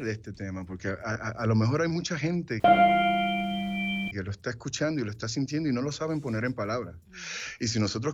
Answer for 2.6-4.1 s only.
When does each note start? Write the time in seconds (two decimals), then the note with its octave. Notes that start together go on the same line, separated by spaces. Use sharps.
2.64 G3 E4 F5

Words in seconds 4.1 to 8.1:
que lo está escuchando y lo está sintiendo y no lo saben poner en palabras. Y si nosotros